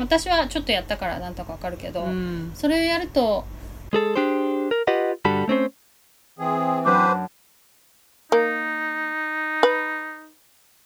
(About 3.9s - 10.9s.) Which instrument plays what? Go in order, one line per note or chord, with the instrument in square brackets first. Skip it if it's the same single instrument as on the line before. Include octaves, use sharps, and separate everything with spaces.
[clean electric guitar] G#3 G#4 A4
D4 G4 G#4 C5
A#4
F4 G4 B4 D#5 F#5
G2 D3 G3 F#4 A4 B5
A3 C4 C#4 C5
[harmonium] E3 C4 [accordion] G#4
[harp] F#2 F#3 D4 [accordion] B4 C5 [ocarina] D6
[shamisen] A#3 [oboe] D#4
[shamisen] B4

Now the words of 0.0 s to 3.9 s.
私はちょっとやったからなんとか分かるけど、うん。それをやると